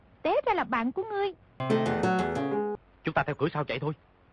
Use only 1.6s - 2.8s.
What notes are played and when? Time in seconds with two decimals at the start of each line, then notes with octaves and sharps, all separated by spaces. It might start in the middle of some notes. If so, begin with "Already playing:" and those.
Already playing: C3
1.70 D#3 A3
1.86 E2
2.03 F#3
2.19 E2
2.35 C#3
2.51 G#3